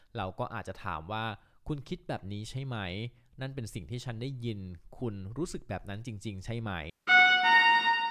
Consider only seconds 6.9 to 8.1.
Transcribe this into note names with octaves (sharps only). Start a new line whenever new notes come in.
F#5
A#5